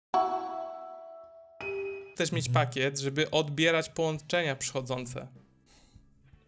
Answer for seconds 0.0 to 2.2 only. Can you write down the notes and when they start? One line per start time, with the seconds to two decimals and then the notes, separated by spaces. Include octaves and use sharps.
0.14 E4 F#4 E5
1.61 G4 D#7